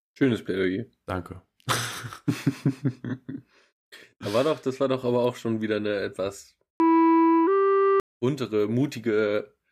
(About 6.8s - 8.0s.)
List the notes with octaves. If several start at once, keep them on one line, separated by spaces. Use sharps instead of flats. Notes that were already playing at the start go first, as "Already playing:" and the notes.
Already playing: E4
G4